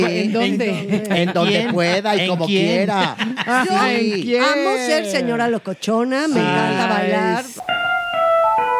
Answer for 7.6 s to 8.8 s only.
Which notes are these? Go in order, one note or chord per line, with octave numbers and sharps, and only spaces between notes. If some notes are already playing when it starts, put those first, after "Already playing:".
Already playing: F#5
F5
F#5
E5 F#5
A5
B4